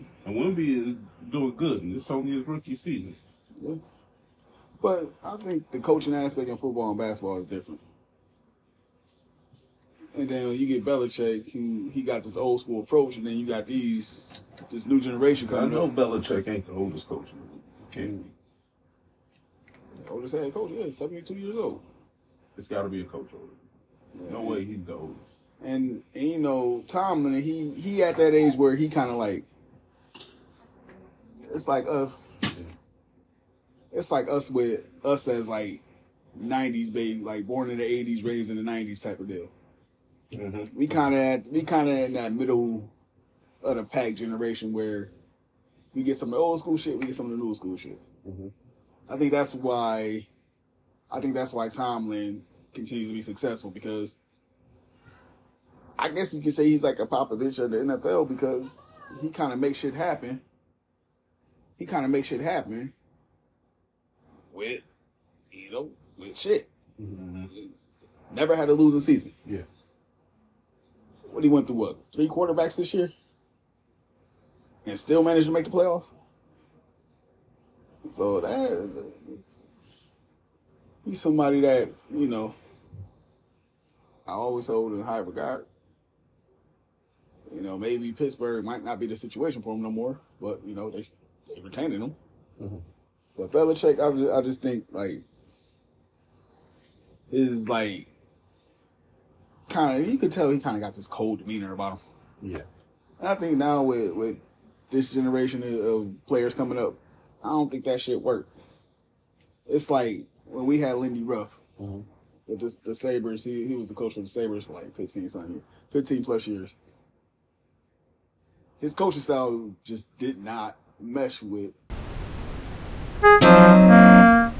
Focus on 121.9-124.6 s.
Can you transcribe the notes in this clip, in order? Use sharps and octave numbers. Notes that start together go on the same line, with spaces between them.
G#4
F3 F#3 C4 D#4
A#3